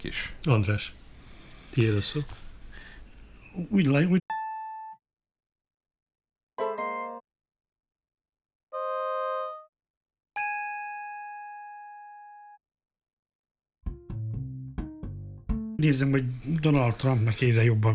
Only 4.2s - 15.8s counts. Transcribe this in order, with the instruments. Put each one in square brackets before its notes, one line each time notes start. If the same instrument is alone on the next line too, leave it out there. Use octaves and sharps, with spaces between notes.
[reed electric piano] A5
[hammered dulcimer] G#3 C5 D5 [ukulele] A4 E5 B5
[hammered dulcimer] A#3 [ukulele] D#5 [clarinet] C6
[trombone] C5 [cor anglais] D#5
[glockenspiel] G#5 G#6 D#7 E7
[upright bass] F4
A2
C2
D#4
G1
A3